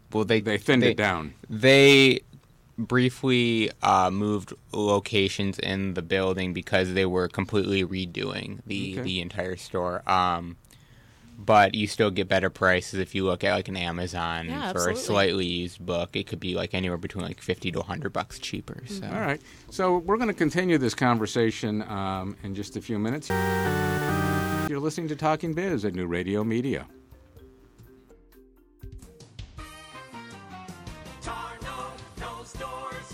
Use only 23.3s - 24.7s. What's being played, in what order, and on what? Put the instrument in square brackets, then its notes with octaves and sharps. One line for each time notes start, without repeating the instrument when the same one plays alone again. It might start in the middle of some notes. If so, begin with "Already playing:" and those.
Already playing: [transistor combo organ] F#2 G4 A#4
D3 F#4 A4
A4
F#2 D#4 G4
D#3